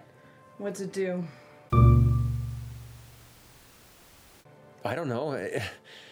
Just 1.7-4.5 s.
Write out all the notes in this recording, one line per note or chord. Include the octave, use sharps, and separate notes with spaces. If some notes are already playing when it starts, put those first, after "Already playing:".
C#2 A#2 D6